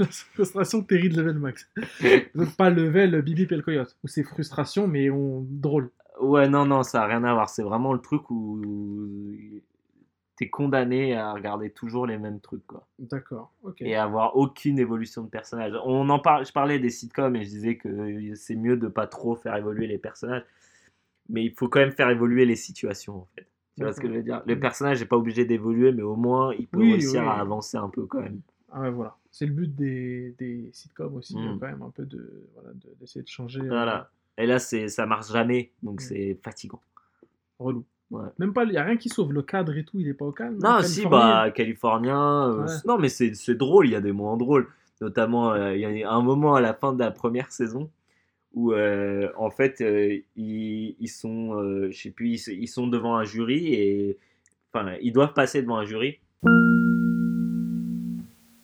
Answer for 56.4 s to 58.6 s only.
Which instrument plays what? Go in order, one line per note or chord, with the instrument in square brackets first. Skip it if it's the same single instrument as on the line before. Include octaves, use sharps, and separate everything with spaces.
[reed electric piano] E2 F3 A#3 F6